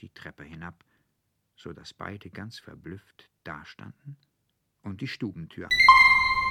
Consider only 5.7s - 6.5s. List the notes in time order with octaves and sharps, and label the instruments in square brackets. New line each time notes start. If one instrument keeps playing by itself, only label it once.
[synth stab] B6
C7
C6
C7